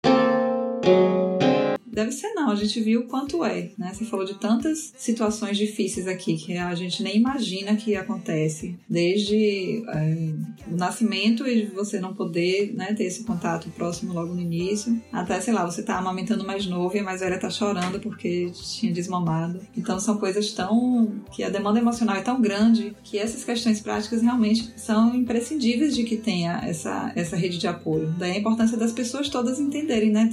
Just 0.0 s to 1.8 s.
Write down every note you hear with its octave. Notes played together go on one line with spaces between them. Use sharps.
A#3 C4 A4
F#3 G#3
D3 G#3 C4